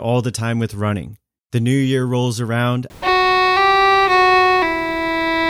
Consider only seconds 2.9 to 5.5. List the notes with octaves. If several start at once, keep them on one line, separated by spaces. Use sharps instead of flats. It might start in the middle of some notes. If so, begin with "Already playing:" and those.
F#4
G4
F#4
E4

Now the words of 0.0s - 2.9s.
all the time with running. The new year rolls around,